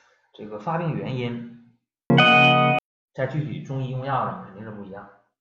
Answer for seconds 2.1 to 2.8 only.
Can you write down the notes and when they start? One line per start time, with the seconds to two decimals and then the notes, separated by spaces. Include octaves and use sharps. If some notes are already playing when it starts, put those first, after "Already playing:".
Already playing: C#3 F3 A#3 C#4
2.18 D#5 F#5